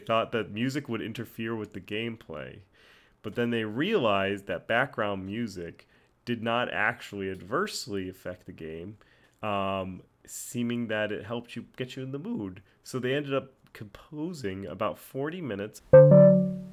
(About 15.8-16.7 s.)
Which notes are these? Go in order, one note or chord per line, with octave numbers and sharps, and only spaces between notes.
D3 C5
F#3 D5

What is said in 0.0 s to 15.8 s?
thought that music would interfere with the gameplay. But then they realized that background music did not actually adversely affect the game um, seeming that it helped you get you in the mood. So they ended up composing about 40 minutes